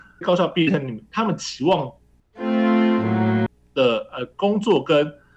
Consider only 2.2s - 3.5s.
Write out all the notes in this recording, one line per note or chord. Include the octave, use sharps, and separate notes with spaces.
A3 C4 F4
A2 F#3 A#3